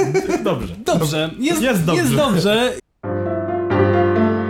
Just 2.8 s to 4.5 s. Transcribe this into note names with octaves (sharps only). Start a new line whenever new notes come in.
G2 F3
E4
F4
G2 F3 G4
F4
A3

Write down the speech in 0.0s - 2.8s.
Dobrze. Dobrze, jest, Jest dobrze. jest dobrze.